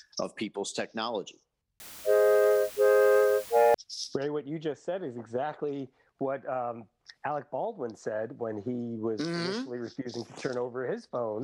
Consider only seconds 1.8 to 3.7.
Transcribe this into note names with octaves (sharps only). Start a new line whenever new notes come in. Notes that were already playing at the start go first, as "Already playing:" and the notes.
G#4 C5 D#5
G#4 C5 D#5
A#4 D5 F5 G#5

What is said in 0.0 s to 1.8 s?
of people's technology.